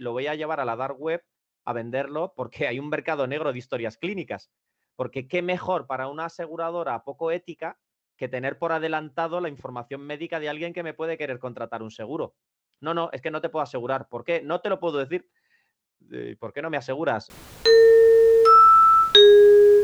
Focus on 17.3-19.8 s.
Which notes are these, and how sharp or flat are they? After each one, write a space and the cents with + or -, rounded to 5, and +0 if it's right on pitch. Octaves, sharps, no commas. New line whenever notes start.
A#4 -45
E6 +5
G#4 -15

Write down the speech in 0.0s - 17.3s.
lo voy a llevar a la dark web a venderlo porque hay un mercado negro de historias clínicas. Porque qué mejor para una aseguradora poco ética que tener por adelantado la información médica de alguien que me puede querer contratar un seguro. No, no, es que no te puedo asegurar. ¿Por qué? No te lo puedo decir. ¿Por qué no me aseguras?